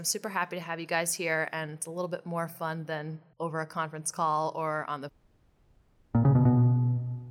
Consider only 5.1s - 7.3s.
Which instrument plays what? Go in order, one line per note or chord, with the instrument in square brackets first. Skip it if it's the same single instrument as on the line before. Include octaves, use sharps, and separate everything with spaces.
[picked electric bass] A#2
C#3
B2
B2